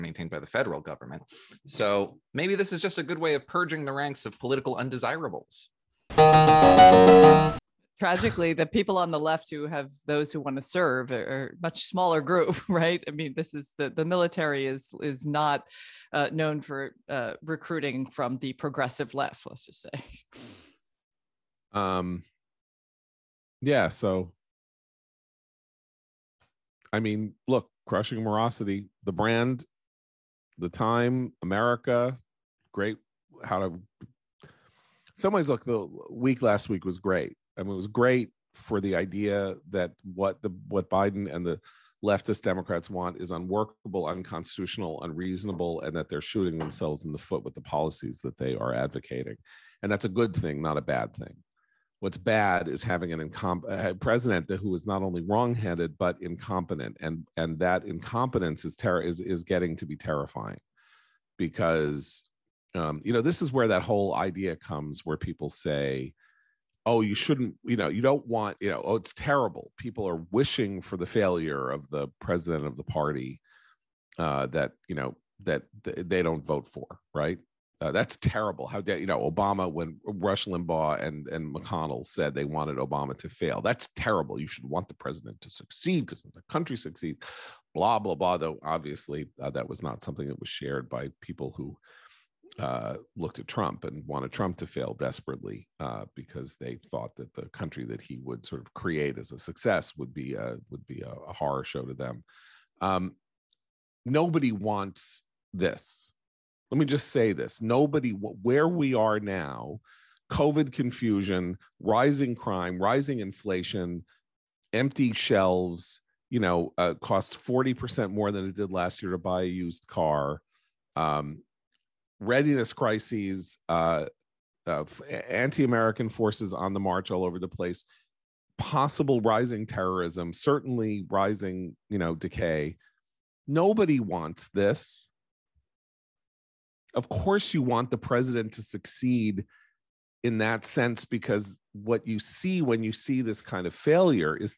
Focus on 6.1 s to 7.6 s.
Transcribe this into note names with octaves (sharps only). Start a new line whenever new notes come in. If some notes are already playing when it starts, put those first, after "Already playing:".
D#3
D#3
D#3
F#2
F#2 F#5
F#2
F#2 E5
D#3